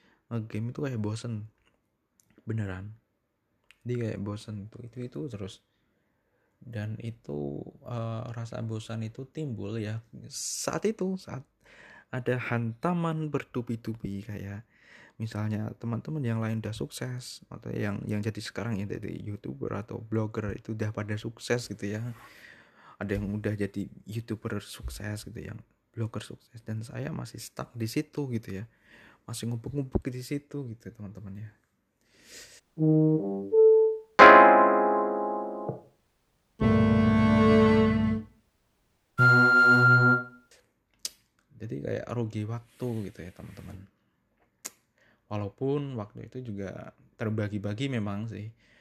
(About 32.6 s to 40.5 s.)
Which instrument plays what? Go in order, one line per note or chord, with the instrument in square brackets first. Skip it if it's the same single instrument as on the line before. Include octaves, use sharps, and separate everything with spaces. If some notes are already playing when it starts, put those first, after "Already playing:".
[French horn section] D#3
G2
A4
[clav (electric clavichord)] G#3 C4 C#4 E4 F4 G#4
[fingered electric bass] B1 G2 A#2 [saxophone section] D3 A3
[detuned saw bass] B2 [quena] F6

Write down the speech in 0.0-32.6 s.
Ngegame itu kayak bosen. Beneran. Jadi kayak bosen itu itu itu terus. Dan itu uh, rasa bosan itu timbul ya saat itu saat ada hantaman bertubi-tubi kayak misalnya teman-teman yang lain udah sukses atau yang yang jadi sekarang ya dari youtuber atau blogger itu udah pada sukses gitu ya. Ada yang udah jadi youtuber sukses gitu yang blogger sukses dan saya masih stuck di situ gitu ya. Masih ngumpuk-ngumpuk di situ gitu teman-teman ya.